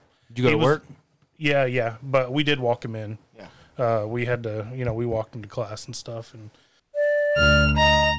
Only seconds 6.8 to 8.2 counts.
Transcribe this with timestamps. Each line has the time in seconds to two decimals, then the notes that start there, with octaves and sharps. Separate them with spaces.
6.95 D5
7.37 D2 F6
7.77 D#5 A#5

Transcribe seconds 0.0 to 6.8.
Did you go He to was- work? yeah yeah but we did walk him in Yeah. uh we had to you know we walked him to class and stuff and